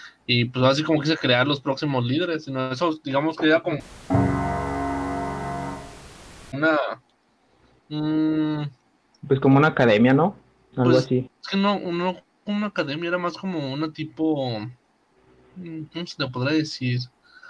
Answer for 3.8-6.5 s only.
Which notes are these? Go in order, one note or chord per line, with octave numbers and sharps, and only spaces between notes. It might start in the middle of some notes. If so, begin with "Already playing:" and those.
C#2 F#2